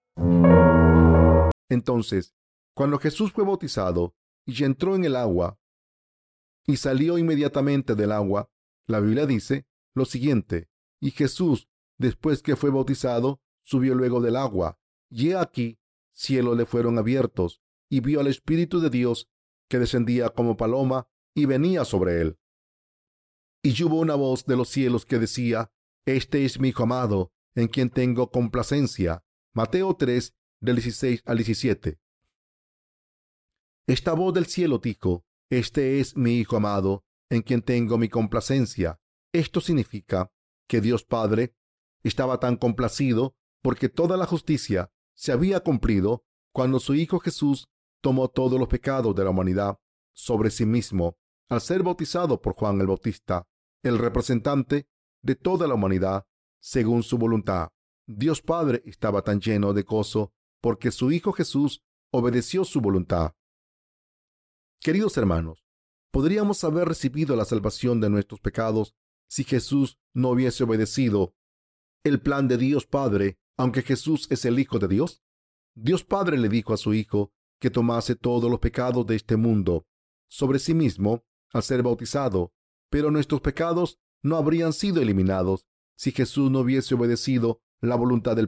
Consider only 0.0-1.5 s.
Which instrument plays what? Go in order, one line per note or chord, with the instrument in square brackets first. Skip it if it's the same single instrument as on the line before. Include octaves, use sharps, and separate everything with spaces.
[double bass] F2
[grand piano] C#5
[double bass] E2 [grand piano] A#4
[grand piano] C#5
A#4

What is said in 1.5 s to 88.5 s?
Entonces, cuando Jesús fue bautizado y entró en el agua y salió inmediatamente del agua, la Biblia dice lo siguiente, y Jesús, después que fue bautizado, subió luego del agua, y he aquí, cielos le fueron abiertos, y vio al Espíritu de Dios que descendía como paloma y venía sobre él. Y hubo una voz de los cielos que decía, Este es mi Hijo amado, en quien tengo complacencia. Mateo 3, del 16 al 17. Esta voz del cielo dijo, Este es mi Hijo amado, en quien tengo mi complacencia. Esto significa que Dios Padre estaba tan complacido porque toda la justicia se había cumplido cuando su Hijo Jesús tomó todos los pecados de la humanidad sobre sí mismo al ser bautizado por Juan el Bautista el representante de toda la humanidad según su voluntad. Dios Padre estaba tan lleno de gozo porque su Hijo Jesús obedeció su voluntad. Queridos hermanos, podríamos haber recibido la salvación de nuestros pecados si Jesús no hubiese obedecido el plan de Dios Padre, aunque Jesús es el Hijo de Dios. Dios Padre le dijo a su Hijo que tomase todos los pecados de este mundo sobre sí mismo al ser bautizado pero nuestros pecados no habrían sido eliminados si Jesús no hubiese obedecido la voluntad del